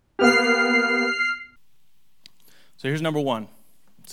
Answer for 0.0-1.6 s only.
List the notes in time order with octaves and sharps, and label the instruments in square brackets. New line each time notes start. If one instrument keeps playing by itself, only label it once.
[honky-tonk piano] A#3 B3 G4 [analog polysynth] F6 C7